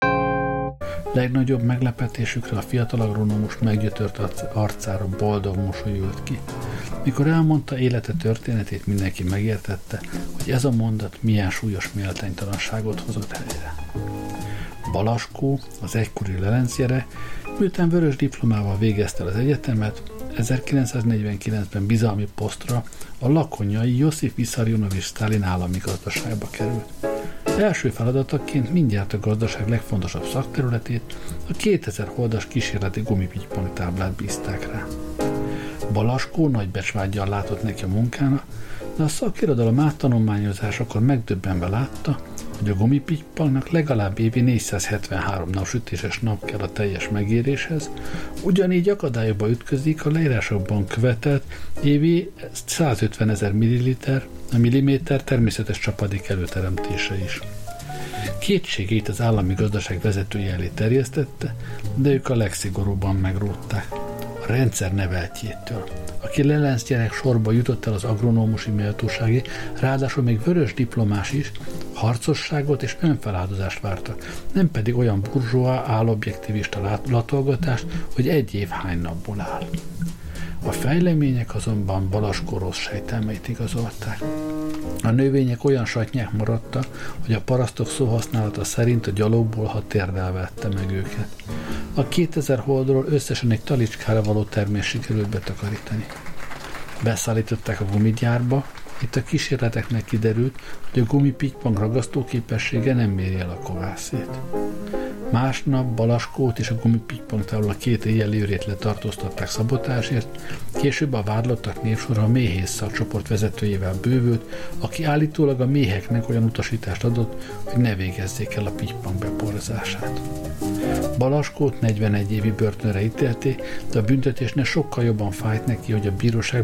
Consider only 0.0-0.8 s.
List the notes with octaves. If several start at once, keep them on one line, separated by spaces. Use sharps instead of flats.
A#1 C#3 C5 G5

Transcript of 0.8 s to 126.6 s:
Legnagyobb meglepetésükre a fiatal agronómus meggyötört arcára boldog mosolyult ki. Mikor elmondta élete történetét, mindenki megértette, hogy ez a mondat milyen súlyos méltánytalanságot hozott helyre. Balaskó, az egykori lelencjere, miután vörös diplomával végezte az egyetemet, 1949-ben bizalmi posztra a lakonyai Josif Vissarionovics Stalin állami gazdaságba került. Első feladataként mindjárt a gazdaság legfontosabb szakterületét, a 2000 holdas kísérleti gumipitypong táblát bízták rá. Balaskó nagy becsvágyjal látott neki a munkának, de a szakirodalom áttanulmányozásakor megdöbbenve látta, hogy a gumipitypangnak legalább évi 473 nap sütéses nap kell a teljes megéréshez, ugyanígy akadályokba ütközik a leírásokban követett évi 150 ezer milliliter, a milliméter természetes csapadék előteremtése is. Kétségét az állami gazdaság vezetője elé terjesztette, de ők a legszigorúbban megrótták rendszer neveltjétől, a kilenc gyerek sorba jutott el az agronómusi méltóságé, ráadásul még vörös diplomás is, harcosságot és önfeláldozást várta, nem pedig olyan burzsóa, állobjektivista latolgatást, hogy egy év hány napból áll. A fejlemények azonban Balaskó rossz sejtelmeit igazolták. A növények olyan satnyák maradtak, hogy a parasztok szóhasználata szerint a gyalogból, ha térdel vette meg őket. A 2000 holdról összesen egy talicskára való termés sikerült betakarítani. Beszállították a gumigyárba, itt a kísérleteknek kiderült, hogy a gumipitpang ragasztó képessége nem méri el a kovászét. Másnap Balaskót és a gumipitpangtával a két éjjelőrét letartóztatták szabotásért, később a vádlottak névsora a méhész szakcsoport vezetőjével bővült, aki állítólag a méheknek olyan utasítást adott, hogy ne végezzék el a pitpang beporzását. Balaskót 41 évi börtönre ítélték, de a büntetésnek sokkal jobban fájt neki, hogy a bíróság